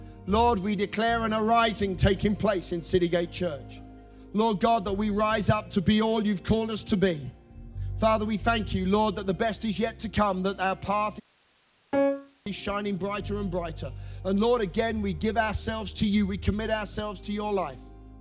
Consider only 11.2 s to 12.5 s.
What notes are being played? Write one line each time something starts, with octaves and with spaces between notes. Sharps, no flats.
C#4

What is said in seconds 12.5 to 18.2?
is shining brighter and brighter. And Lord, again, we give ourselves to you. We commit ourselves to your life,